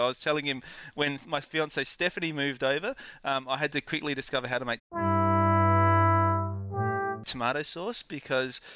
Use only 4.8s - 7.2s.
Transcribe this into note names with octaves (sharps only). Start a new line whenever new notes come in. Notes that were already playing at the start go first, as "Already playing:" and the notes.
G2 E4
A2 G4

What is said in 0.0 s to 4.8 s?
I was telling him when my fiance Stephanie moved over, um, I had to quickly discover how to make